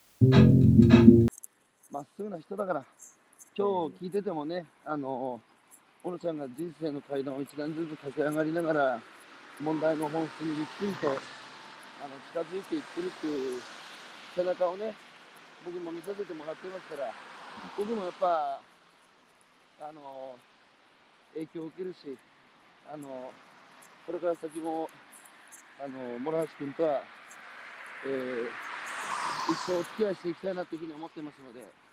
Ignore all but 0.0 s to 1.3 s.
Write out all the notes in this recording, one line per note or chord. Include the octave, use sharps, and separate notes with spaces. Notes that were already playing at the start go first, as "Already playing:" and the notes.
C3
F1
F1
F1
A#2
A#2
A#2